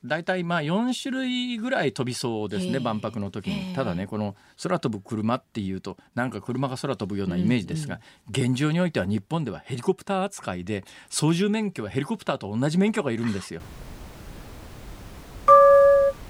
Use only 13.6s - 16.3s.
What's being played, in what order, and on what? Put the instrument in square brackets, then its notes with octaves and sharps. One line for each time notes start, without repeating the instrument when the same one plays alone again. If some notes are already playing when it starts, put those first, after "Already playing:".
[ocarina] C#5 [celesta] D6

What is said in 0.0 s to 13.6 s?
大体まあ4種類ぐらい飛びそうですね、万博の時に。ただねこの空飛ぶ車っていうとなんか車が空飛ぶようなイメージですが、うんうん、現状においては日本ではヘリコプター扱いで操縦免許はヘリコプターと同じ免許がいるんですよ。